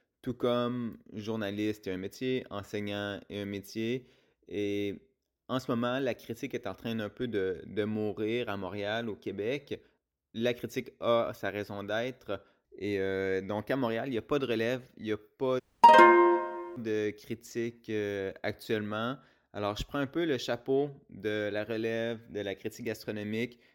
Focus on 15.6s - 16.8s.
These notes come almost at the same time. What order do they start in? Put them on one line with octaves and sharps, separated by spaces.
A#5 D#5 C5 F4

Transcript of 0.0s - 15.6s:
Tout comme journaliste est un métier, enseignant est un métier. Et en ce moment, la critique est en train un peu de, mourir à Montréal, au Québec. La critique a sa raison d'être. Et euh, donc à Montréal, il n'y a pas de relève, il n'y a pas